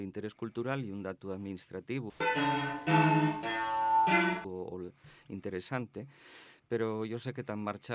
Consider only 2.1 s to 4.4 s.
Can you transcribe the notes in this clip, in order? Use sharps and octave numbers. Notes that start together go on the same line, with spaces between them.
A4 B4
C3
D3 G#3
A2
F3 E4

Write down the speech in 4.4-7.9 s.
o interesante, pero yo sé que en marcha